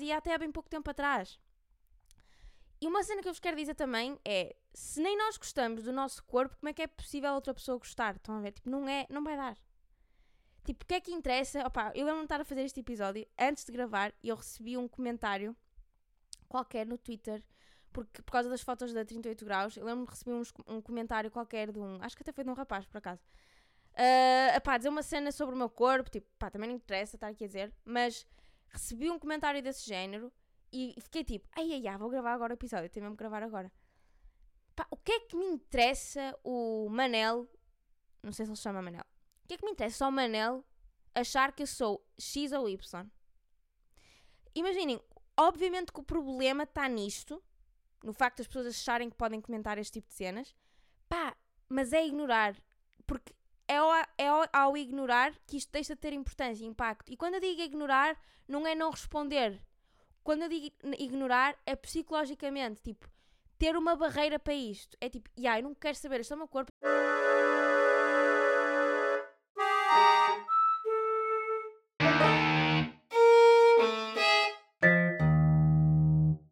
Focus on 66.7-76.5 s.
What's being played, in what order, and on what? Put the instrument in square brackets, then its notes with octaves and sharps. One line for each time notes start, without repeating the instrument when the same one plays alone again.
[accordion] D4 G#4 B4 C#5 D5 E5
G4 G#4
[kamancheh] G#3 A#5
[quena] E6
A4
[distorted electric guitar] D#2 [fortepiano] D4 E4
[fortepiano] A4 D#5
[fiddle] A#4
A3
G#4 E5
[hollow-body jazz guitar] F3 [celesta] D#5 A6 B6
[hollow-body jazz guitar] D#2